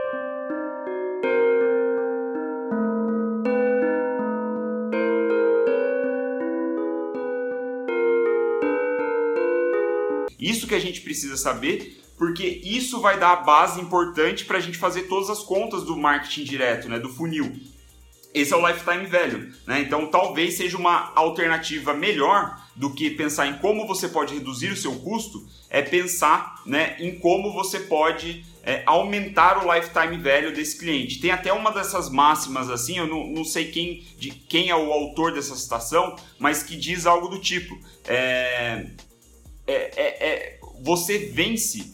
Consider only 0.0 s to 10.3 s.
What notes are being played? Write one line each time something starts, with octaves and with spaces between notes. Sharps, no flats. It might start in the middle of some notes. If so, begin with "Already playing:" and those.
Already playing: C5 D5
C4
D#4
F#4
C4 A#4 C5
C4
C4
D#4
A3
A3
C4 B4
D#4
A3
A3
E4 A#4 C5
G#4 A#4 C5
C4 B4 C#5
C4
E4
G#4
C4 B4
C4
F4 A#4
G#4
D4 B4
D4 A#4
F4 B4
G#4
D4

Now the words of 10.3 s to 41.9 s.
Isso que a gente precisa saber, porque isso vai dar a base importante para a gente fazer todas as contas do marketing direto, né? do funil. Esse é o lifetime value, né? Então talvez seja uma alternativa melhor do que pensar em como você pode reduzir o seu custo, é pensar né, em como você pode é, aumentar o lifetime value desse cliente. Tem até uma dessas máximas assim, eu não, não sei quem, de, quem é o autor dessa citação, mas que diz algo do tipo: é, é, é, é você vence